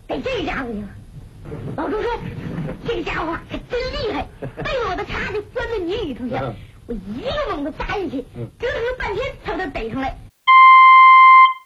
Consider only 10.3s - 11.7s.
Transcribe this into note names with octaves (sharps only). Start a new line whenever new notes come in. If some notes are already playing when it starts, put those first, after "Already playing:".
C6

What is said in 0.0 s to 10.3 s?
给这家伙去了。老朱说，这个家伙可真厉害，背着我的叉就钻到泥里头去了。我一个猛子扎进去，折腾了半天才把他逮上来。